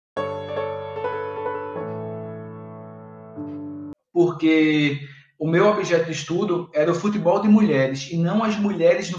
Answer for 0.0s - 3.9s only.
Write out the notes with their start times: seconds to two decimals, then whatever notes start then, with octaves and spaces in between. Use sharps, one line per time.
0.16 G2 D3 A4 C#5
0.49 D5
0.56 A4 C#5
0.96 A4
1.04 B4
1.12 A4
1.36 A4
1.46 B4
1.54 A4
1.75 A2 E3 A4 C#5
3.36 G2 D3